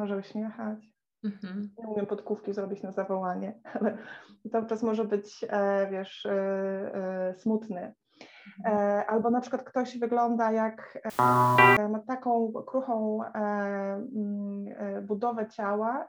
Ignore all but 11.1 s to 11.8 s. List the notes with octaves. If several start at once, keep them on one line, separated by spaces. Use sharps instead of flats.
B2
B2 G4